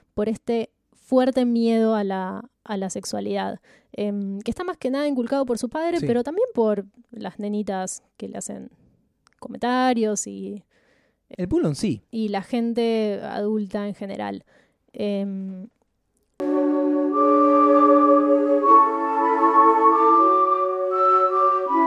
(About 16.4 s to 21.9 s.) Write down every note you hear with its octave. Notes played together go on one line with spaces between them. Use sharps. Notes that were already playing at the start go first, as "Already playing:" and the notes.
Already playing: D4 F#4 C#5
D4 G#4 C#5 D6
C#4 E4 A4 C#6
A5
B5
C#6
C#6
D6
F#4 C#5
E6
D6
C#4 E4 B5